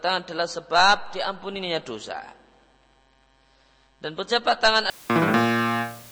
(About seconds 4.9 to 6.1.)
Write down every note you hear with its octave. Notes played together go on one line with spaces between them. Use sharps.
A#2
E3
G2
A2
A#2